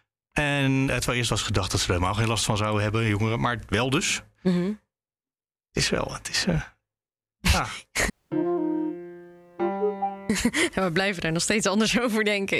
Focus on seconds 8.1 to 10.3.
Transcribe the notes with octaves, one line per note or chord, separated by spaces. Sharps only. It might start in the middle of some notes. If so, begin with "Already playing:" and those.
F3 D#4
F4
D#4
G3 F4
G#4
G5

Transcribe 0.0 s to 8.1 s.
En eh, terwijl eerst was gedacht dat ze er helemaal geen last van zouden hebben, jongeren. Maar wel dus. Mhm. Het is wel, het is... eh, ja.